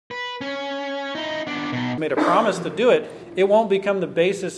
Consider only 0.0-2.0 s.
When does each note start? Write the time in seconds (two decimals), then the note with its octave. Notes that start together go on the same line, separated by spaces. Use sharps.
0.11 B4
0.41 C#4
1.15 D#4 E4
1.47 B3 D4
1.73 B2 D#4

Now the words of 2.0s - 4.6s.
made a promise to do it, it won't become the basis